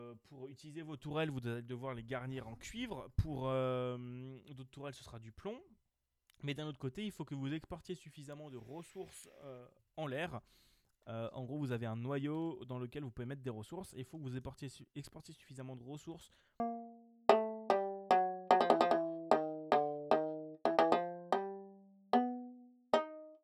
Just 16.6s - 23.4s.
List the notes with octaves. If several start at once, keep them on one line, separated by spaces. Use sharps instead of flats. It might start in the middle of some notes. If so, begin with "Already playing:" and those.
Already playing: A#3
A3
G3
F#3
F#3
F3
E3
F3
E3
D#3
D3
D#3
E3
E3
F3
G3
B3
D#4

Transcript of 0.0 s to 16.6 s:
pour utiliser vos tourelles, vous allez devoir les garnir en cuivre. Pour d'autres tourelles, ce sera du plomb. Mais d'un autre côté, il faut que vous exportiez suffisamment de ressources en l'air. Euh, en gros, vous avez un noyau dans lequel vous pouvez mettre des ressources. Il faut que vous exportiez, su- exportiez suffisamment de ressources